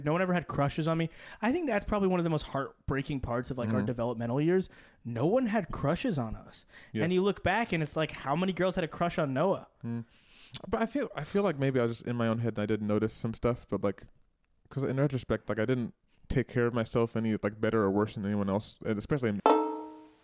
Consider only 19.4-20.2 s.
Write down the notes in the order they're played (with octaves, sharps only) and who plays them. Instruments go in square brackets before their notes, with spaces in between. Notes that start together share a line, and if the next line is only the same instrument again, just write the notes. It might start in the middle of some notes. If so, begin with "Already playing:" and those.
[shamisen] D#4 A4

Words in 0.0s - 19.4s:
No one ever had crushes on me. I think that's probably one of the most heartbreaking parts of like our Mhm. developmental years. No one had crushes on us, Yeah. and you look back and it's like, how many girls had a crush on Noah? But I feel I feel like maybe I was just in my own head and I didn't notice some stuff, but like, because in retrospect, like I didn't take care of myself any like better or worse than anyone else, and especially in,